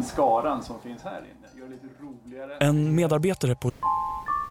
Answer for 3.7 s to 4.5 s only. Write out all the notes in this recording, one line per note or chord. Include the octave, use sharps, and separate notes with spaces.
G#5 A5 C6
C#6 D6 A6